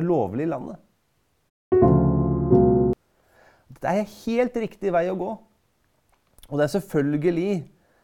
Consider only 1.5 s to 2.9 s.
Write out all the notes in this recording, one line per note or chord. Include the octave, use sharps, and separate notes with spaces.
F#4
D2 C#3 F3 F4
C#2 B2 F#3